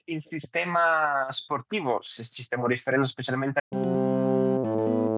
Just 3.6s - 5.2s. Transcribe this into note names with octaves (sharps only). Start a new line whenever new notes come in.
C3 G3
F#3
G3
A2 A3
A3
B3